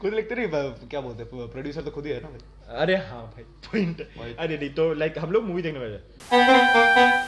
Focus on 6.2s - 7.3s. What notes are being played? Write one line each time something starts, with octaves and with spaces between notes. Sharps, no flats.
B3 G5
C4
B3
A#3
B3